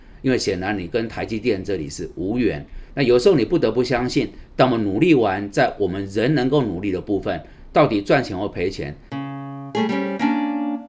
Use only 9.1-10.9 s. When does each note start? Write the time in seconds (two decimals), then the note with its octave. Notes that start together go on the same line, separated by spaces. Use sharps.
9.12 C#3
9.75 G3 A3 G#4
9.89 G3 C4 C#4
10.19 A#3 C#4 D4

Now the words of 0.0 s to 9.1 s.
因为显然你跟台积电这里是无缘。那有时候你不得不相信，当我们努力完，在我们人能够努力的部分，到底赚钱或赔钱，